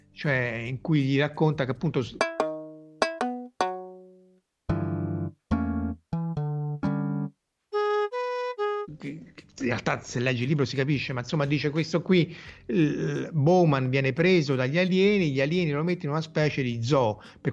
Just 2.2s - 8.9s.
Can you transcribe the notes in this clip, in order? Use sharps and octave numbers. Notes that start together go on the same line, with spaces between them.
E4
D#3
E4
B3
F#3
G2 D3 E3 F3
E2 A3 A#3 C#4
E3
D3
D3 F#3 G3 C#4
G#4
B4
G#4